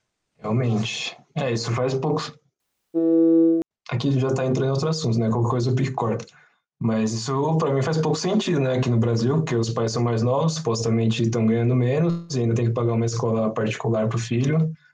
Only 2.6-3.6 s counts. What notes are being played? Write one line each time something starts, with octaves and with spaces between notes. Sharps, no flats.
E3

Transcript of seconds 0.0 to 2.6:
Realmente. É, isso faz pouco.